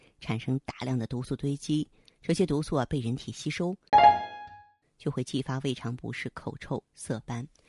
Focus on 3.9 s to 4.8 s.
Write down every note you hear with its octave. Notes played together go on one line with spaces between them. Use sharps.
G#5
F5
G#5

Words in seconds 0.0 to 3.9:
产生大量的毒素堆积。这些毒素啊被人体吸收，